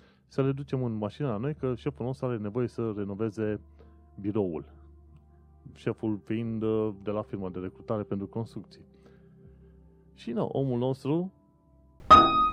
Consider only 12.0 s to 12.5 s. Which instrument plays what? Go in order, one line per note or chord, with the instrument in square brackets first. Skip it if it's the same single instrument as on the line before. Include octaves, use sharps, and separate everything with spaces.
[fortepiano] D#6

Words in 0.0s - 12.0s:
să le ducem în mașina la noi, că șeful nostru are nevoie să renoveze biroul. Șeful fiind uh, de la firma de recrutare pentru construcții. Și nu, omul nostru,